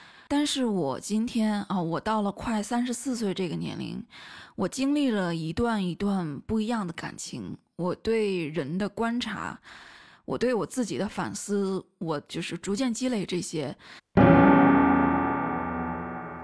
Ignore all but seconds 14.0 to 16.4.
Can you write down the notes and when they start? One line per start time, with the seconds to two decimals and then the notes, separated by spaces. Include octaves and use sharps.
14.17 B1 E2 F3 G3 C#4